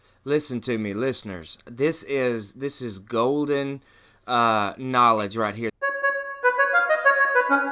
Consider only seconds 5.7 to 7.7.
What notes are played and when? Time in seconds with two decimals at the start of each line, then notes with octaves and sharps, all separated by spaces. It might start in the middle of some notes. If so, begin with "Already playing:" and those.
5.82 C#5
6.03 C#5
6.44 B4
6.59 C#5
6.73 F5
6.89 D#5
7.05 C#5
7.19 C#5
7.35 B4
7.50 C#4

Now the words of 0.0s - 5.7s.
Listen to me, listeners. This is this is golden uh, knowledge right here.